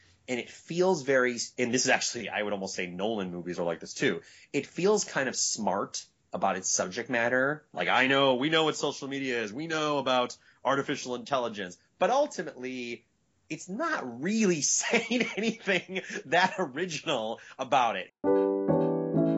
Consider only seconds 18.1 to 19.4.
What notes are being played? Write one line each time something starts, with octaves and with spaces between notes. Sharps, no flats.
G3 D4 G4 B4
E3 B3 D4 G4 C#5
E3 A3 C#4 E4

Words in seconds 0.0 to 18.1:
and it feels very and this is actually I would almost say Nolan movies are like this too. It feels kind of smart about its subject matter. Like I know, we know what social media is. We know about artificial intelligence, but ultimately it's not really saying anything that original about it.